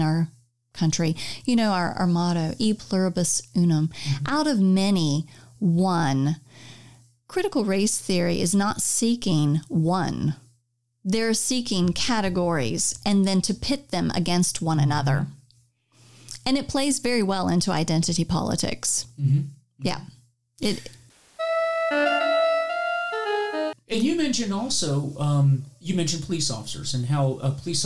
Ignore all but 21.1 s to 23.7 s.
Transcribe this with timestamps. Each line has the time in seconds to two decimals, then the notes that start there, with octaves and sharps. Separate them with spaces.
21.39 E5
21.91 D4
22.06 F5
22.20 E5
22.69 F5
23.12 A4
23.25 G#4
23.53 D#4